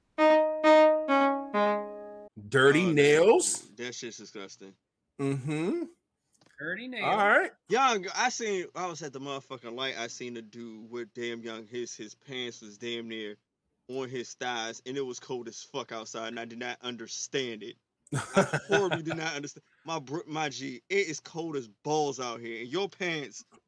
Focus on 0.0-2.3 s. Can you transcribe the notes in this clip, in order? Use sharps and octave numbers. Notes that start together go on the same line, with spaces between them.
D#4
D#4
C#4
G#3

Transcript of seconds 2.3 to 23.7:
Dirty Oh, nails. That shit's disgusting. Mm-hmm. Dirty nails. All right. Young, I seen. I was at the motherfucking light. I seen a dude with damn young. His his pants was damn near on his thighs, and it was cold as fuck outside, and I did not understand it. I horribly did not understand. My my G, it is cold as balls out here, and your pants,